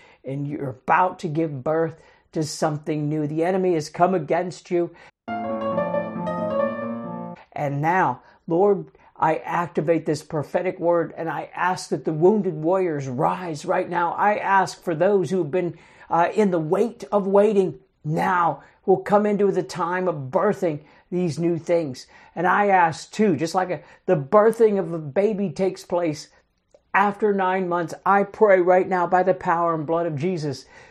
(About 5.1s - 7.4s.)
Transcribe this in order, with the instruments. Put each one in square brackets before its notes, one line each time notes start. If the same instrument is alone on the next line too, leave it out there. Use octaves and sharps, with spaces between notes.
[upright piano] A2 F5
C#5
A2
C#5
F3
D5
A2 D5
F3
D#5
A2
C#5
A#2 D5
A#2
F3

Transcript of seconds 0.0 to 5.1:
and you're about to give birth to something new. The enemy has come against you,